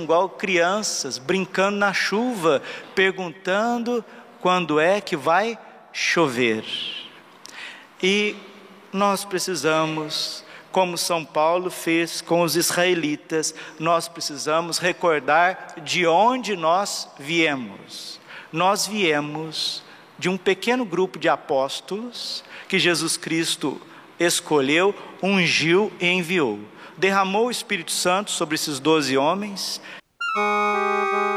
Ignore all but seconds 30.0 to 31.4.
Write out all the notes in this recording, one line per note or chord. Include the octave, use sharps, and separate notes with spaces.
F6
E6
G#3 C#6 D#6
G4
G#3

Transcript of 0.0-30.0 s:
igual crianças, brincando na chuva, perguntando quando é que vai chover. E nós precisamos como São Paulo fez com os israelitas, nós precisamos recordar de onde nós viemos. Nós viemos de um pequeno grupo de apóstolos que Jesus Cristo escolheu, ungiu e enviou. Derramou o Espírito Santo sobre esses doze homens,